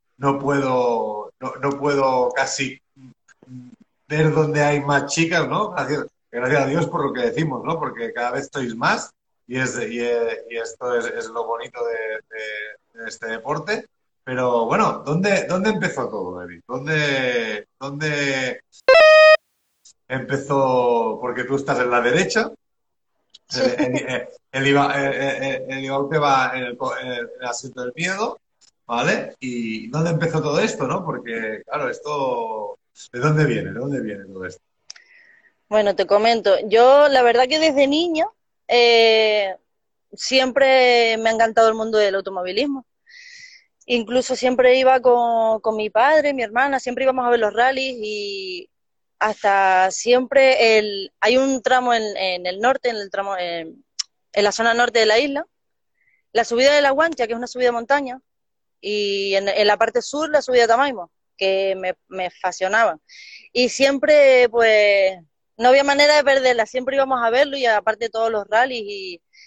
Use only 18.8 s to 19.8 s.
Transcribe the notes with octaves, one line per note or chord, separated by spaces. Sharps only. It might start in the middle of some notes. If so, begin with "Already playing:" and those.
C5
E5
D#5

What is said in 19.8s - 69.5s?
empezó? Porque tú estás en la derecha. El, el, el, el, el- el- el el asiento del miedo, ¿vale? ¿Y dónde empezó todo esto, no? Porque, claro, esto... ¿De dónde viene? ¿De dónde viene todo esto? Bueno, te comento, yo la verdad que desde niño eh, siempre me ha encantado el mundo del automovilismo. Incluso siempre iba con, con mi padre, mi hermana, siempre íbamos a ver los rallies y hasta siempre el, hay un tramo en, en el norte, en el tramo, en, en la zona norte de la isla, la subida de la Guancha, que es una subida de montaña, y en, la parte sur la subida de Tamaimo, que me, me fascinaban. Y siempre, pues, no había manera de perderla, siempre íbamos a verlo y aparte todos los rallies y,